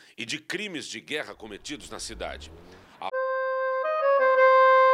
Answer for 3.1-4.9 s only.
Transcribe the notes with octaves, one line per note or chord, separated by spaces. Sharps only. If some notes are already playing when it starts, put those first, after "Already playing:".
C5
D#5
C#5
C5
C5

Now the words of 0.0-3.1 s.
e de crimes de guerra cometidos na cidade. A